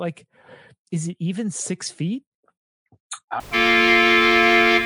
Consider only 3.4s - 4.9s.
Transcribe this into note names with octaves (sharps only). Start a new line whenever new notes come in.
A#3 F4 A4 F5 G5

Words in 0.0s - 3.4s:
like is it even six feet? I